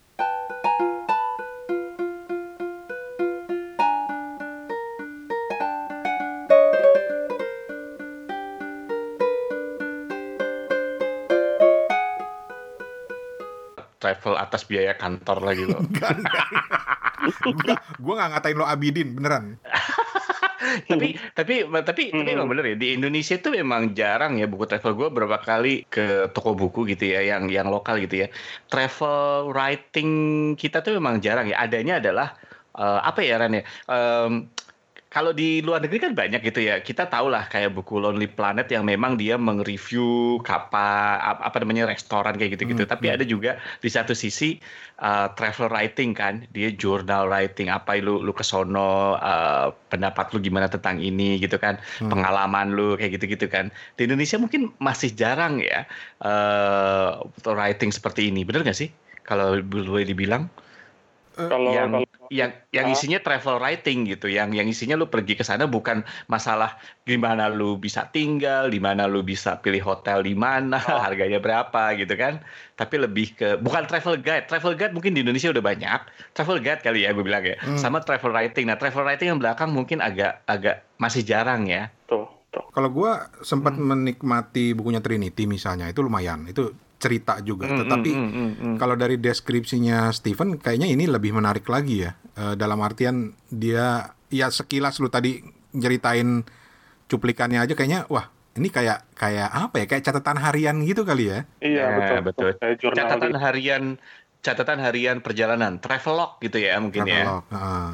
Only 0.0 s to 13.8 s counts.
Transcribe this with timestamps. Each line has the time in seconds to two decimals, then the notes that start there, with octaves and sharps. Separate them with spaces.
0.19 B4 G5 A5
0.49 B4
0.64 G#5 A#5
0.79 F4
1.09 B4 A5 B5
1.39 B4
1.69 F4
1.99 F4
2.29 F4
2.60 F4
2.89 B4
3.19 F4
3.49 F4
3.79 D4 G#5 A#5
4.09 D4
4.40 D4
4.69 A#4
4.99 D4
5.30 A#4
5.50 G#5
5.60 D4 G5 A5
5.90 D4
6.05 F#5 G#5
6.20 D4
6.49 D4 C#5 D#5
6.73 C5
6.79 G4 C#5
6.95 C5 D5
7.09 D4
7.30 B4
7.39 A#4 C5
7.69 D4
7.99 D4
8.29 G4
8.60 D4
8.89 A#4
9.19 A#4 B4
9.50 D4
9.80 D4
10.10 G4 C5
10.40 D4 C5
10.70 D4 C5
11.00 G#4 C5
11.30 F4 C5 D5
11.60 F4 C#5 D#5
11.89 G#4 F#5 G#5
12.19 G#4
12.49 B4
12.80 B4
13.10 B4
13.40 G#4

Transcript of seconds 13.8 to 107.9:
travel atas biaya kantor lagi loh. gua, gua nggak ngatain lo Abidin, beneran. tapi tapi tapi tapi Hmm. emang bener ya di Indonesia tuh memang jarang ya buku travel gue berapa kali ke toko buku gitu ya yang yang lokal gitu ya travel writing kita tuh memang jarang ya adanya adalah eh, apa ya Ran ya Em, kalau di luar negeri kan banyak gitu ya. Kita tahu lah kayak buku Lonely Planet yang memang dia meng-review kapal ap- apa namanya restoran kayak gitu-gitu. Hmm, tapi ada juga di satu sisi uh, travel writing kan. Dia journal writing apa lu lu kesono uh, pendapat lu gimana tentang ini gitu kan. Hmm. pengalaman lu kayak gitu-gitu kan. Di Indonesia mungkin masih jarang ya uh, writing seperti ini. Bener gak sih? Kalau boleh dibilang kalau yang kalau yang yang Ah. isinya travel writing gitu yang yang isinya lu pergi ke sana bukan masalah gimana lu bisa tinggal di mana lu bisa pilih hotel di mana Oh. harganya berapa gitu kan tapi lebih ke bukan travel guide travel guide mungkin di Indonesia udah banyak travel guide kali ya gue bilang ya Hmm. sama travel writing nah travel writing yang belakang mungkin agak agak masih jarang ya tuh Kalau gua sempat Hmm. menikmati bukunya Trinity misalnya, itu lumayan. Itu cerita juga. Hmm, Tetapi hmm, hmm, hmm, hmm. kalau dari deskripsinya Steven, kayaknya ini lebih menarik lagi ya. Eh, dalam artian dia, ya sekilas lu tadi nyeritain cuplikannya aja kayaknya, wah ini kayak kayak apa ya? Kayak catatan harian gitu kali ya. iya Ya, betul betul. Jurnal catatan di- harian catatan harian perjalanan travelog gitu ya mungkin ya Travelog, heeh.